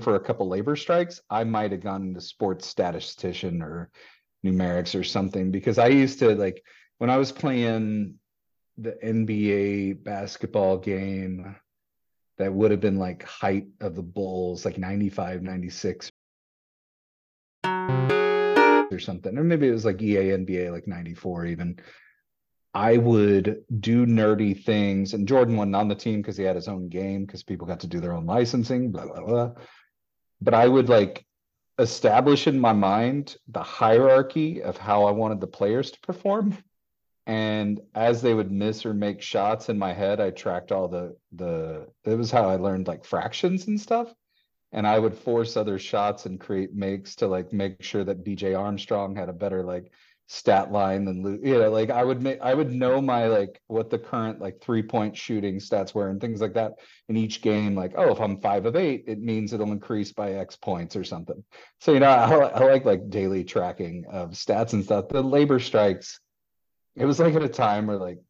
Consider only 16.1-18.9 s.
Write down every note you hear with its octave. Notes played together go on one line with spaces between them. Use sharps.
F#3
C3
F#3 G#4
D4 F#4 A#4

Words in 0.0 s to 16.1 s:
for a couple labor strikes, I might have gone into sports statistician or numerics or something because I used to like when I was playing the NBA basketball game that would have been like height of the Bulls, like 95, 96